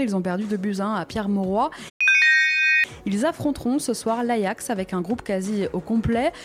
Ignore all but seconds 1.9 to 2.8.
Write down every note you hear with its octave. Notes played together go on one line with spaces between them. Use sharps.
D#7
G6
C#7
A#6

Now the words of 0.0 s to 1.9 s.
Ils ont perdu de buts 1 à Pierre Mauroy.